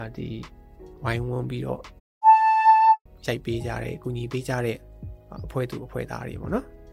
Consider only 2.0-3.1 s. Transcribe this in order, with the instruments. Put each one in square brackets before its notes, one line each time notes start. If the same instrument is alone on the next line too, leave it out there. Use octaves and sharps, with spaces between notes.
[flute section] A5